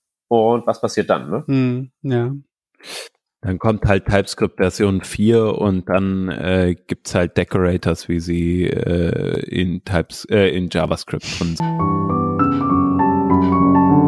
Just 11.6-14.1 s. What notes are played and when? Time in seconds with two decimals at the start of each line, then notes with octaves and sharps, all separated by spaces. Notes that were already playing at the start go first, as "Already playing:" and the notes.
Already playing: E3 A5
11.79 G2 C#6
12.09 B3 D6
12.39 C#3 E6
12.61 D6
12.69 F#2 C#6
12.99 G3 A5
13.30 F#2 B5
13.52 C#6
13.60 F#1
13.75 A5
13.89 D3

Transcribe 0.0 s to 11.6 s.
Und was passiert dann, ne? Hm, ja. Dann kommt halt TypeScript Version 4 und dann äh, gibt's halt Decorators, wie sie äh, in Types äh, in JavaScript drin sind.